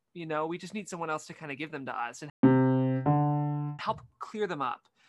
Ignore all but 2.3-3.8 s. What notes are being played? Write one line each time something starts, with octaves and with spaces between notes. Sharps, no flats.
C3
D3